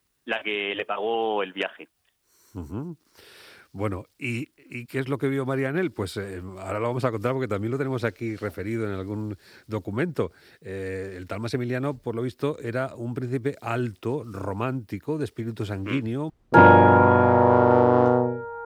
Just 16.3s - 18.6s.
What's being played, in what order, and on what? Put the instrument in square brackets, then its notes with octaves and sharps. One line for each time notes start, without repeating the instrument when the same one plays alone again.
[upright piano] G2 F3 [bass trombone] B2 [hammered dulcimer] A#4 G#5